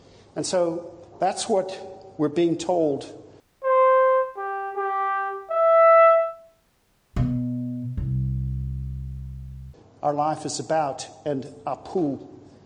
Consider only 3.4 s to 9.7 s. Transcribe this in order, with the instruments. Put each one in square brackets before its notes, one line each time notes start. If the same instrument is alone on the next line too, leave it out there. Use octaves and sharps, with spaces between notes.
[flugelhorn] C5
G4
G4
E5
[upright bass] B2
C2